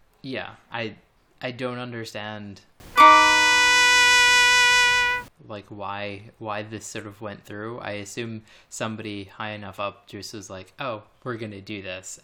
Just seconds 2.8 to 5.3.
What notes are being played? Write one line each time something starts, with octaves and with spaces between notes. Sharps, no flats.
D#4 B4 D6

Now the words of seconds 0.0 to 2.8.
yeah i i don't understand